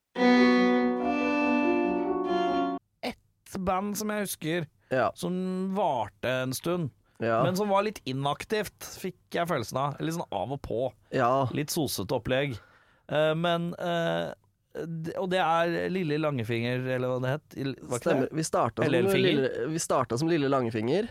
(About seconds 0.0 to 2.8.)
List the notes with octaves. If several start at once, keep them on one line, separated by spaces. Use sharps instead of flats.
F#3 B3
F#4
F#3
B3
D4 F5
B4
B3
F4
F#3
F#4
F#3 F4
C#4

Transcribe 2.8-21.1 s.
ett band som jeg husker, Ja. som varte en stund. Ja. Men som var litt inaktivt, fikk jeg følelsen av. Litt sånn av og på. ja. Litt sosete opplegg. Uh, men eh, Og det er Lille Langefinger, eller hva det het? Stemmer. Vi starta som, lille, vi starta som Lille Langefinger.